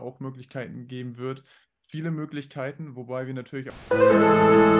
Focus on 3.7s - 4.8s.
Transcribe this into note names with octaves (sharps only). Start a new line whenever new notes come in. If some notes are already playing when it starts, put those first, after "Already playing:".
A2 B4
C5
E3 G#3 A4
A4
A2
E3 G#3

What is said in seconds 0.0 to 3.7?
auch Möglichkeiten geben wird. Viele Möglichkeiten, wobei wir natürlich